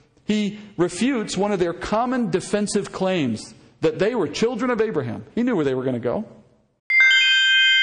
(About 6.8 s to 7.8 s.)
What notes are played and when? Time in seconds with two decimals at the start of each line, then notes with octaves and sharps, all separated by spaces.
6.90 C7
7.00 G6
7.11 G7
7.21 D#7